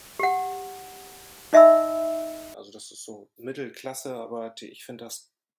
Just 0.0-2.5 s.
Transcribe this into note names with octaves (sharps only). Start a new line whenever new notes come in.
G4 F#5
D#4 D#5 E5 G#5 B5 E6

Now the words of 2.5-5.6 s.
Also das ist so Mittelklasse, aber die, ich finde das